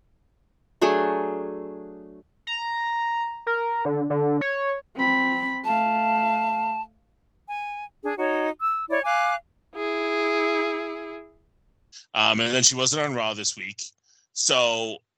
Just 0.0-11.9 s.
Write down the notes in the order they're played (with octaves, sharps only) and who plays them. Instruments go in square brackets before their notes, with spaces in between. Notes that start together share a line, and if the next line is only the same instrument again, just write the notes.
[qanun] F#3 A3 D4 G#4
[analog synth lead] A#5
A#4
D3
D3
C#5
[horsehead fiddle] C4 B5
[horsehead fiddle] A3 F5 [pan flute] A5
[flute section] G#5
D4 G#4
D#4 F#4 C#5
E6
E4 C#5 D5
F5 G#5 D6 F#6
[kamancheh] E4 G#4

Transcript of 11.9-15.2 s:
Um, and then she wasn't on Raw this week. So